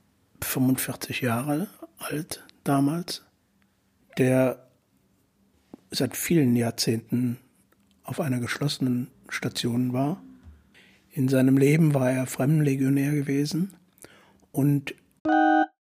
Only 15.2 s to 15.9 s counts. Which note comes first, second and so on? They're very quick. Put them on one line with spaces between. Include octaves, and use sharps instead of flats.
D#4 F#5 G5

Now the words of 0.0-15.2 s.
45 Jahre alt damals, der seit vielen Jahrzehnten auf einer geschlossenen Station war. In seinem Leben war er Fremdenlegionär gewesen und